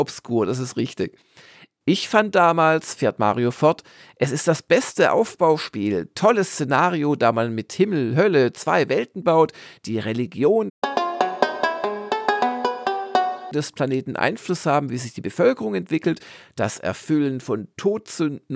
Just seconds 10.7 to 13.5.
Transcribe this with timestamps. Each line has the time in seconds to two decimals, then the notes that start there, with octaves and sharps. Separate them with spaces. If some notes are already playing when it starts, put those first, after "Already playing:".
10.84 C#4
10.97 F4
11.21 F#3
11.42 D#4
11.63 E4
11.84 G#3
12.12 A4
12.28 G#4
12.42 B3
12.65 B4
12.87 G4
13.15 F#4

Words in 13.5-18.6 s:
des Planeten Einfluss haben, wie sich die Bevölkerung entwickelt, das Erfüllen von Todsünden